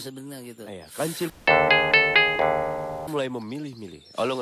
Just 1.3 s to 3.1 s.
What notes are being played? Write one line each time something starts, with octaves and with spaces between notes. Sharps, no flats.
D#2 D3 A4
G#4
A4
G#4
D#2 D3